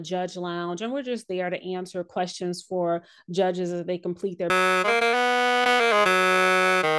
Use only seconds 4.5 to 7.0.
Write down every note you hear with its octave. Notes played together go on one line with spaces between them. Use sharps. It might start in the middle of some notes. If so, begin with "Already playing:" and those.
Already playing: F#3
G#3
A#3
A#3
B3
B3
A#3
G#3
F#3
D#3